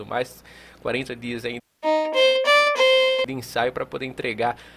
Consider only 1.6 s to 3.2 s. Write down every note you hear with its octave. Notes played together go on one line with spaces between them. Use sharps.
D#4
C5
D5
C5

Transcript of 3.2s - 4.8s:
de ensaio para poder entregar